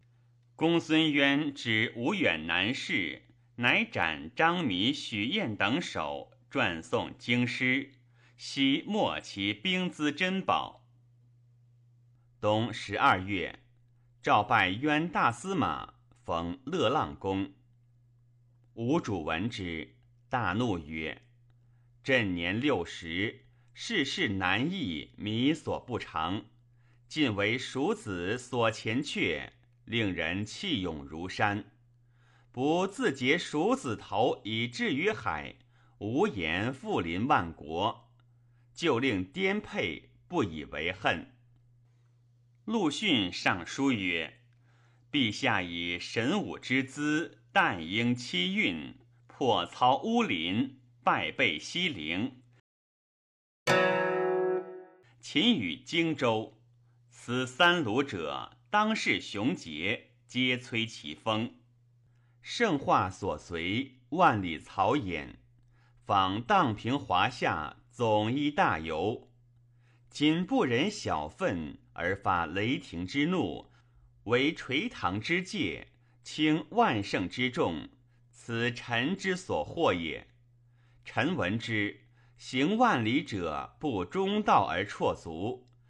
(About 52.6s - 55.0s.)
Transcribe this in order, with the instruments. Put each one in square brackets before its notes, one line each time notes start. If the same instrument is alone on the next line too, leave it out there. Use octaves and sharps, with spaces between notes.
[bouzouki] E3 F#3